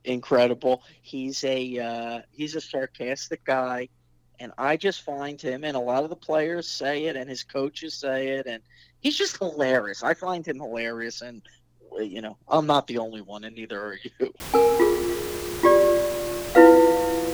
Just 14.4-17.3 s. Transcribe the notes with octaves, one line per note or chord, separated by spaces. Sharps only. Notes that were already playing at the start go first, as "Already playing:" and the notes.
A#4 G#5
F4 G#4
F4 G4 D5
E4 F4 B4 F5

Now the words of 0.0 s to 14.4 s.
Incredible. He's a uh, he's a sarcastic guy, and I just find him, and a lot of the players say it, and his coaches say it, and he's just hilarious. I find him hilarious, and you know, I'm not the only one, and neither are you.